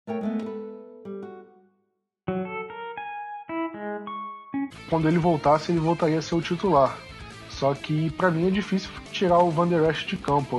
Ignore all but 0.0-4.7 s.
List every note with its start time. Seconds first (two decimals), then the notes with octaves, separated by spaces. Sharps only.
0.07 A3 A#4 C#5 G5
0.21 G#3 A3 B3
0.42 A4 B4
1.05 G3
1.23 F#4
2.28 F#3
2.45 A4
2.70 A#4
2.97 G#5
3.49 E4
3.74 G#3
4.07 C#6
4.54 C#4